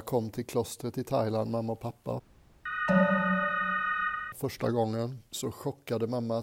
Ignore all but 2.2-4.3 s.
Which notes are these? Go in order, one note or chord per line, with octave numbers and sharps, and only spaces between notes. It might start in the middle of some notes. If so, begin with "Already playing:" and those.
D#6 F#6 A#6
F#3 D5 A5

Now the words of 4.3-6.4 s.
första gången så chockade mamma